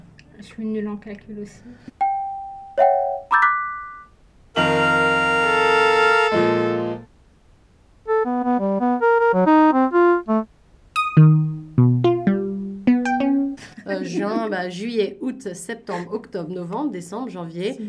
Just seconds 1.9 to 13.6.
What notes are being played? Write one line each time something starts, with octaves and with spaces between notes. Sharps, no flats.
G5
C#5 E5 F#5 G5
A#5 B5 D6 E6 G6 A6
D6 F#6 B6
F2 D#3 A#4 F5 F#7
A4
A#2 F3 G#3
A4
B3
B3
G3
B3
A#4
A#4
F#3
D#4
C4
F4
A3
D#6
D#3
B2
F4
G3
B3
G5
C#4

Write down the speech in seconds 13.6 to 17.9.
Euh, juin, bah, juillet, août, septembre, octobre, novembre, décembre, janvier.